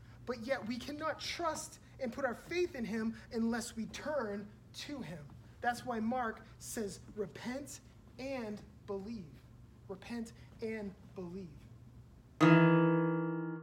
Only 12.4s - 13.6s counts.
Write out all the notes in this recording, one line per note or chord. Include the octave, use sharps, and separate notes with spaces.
D#3 E3